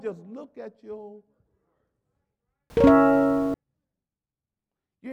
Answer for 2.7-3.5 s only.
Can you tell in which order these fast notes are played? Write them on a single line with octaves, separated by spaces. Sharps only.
A#4 C#5 C#4 E5